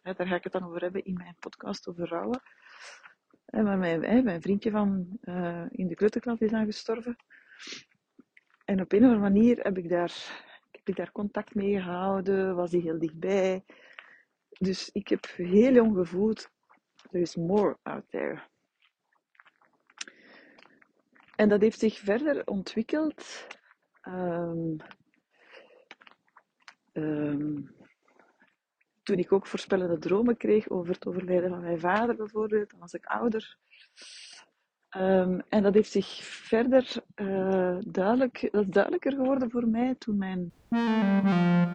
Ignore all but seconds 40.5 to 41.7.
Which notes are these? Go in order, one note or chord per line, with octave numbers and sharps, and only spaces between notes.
A#3
A3
G3
G3
F3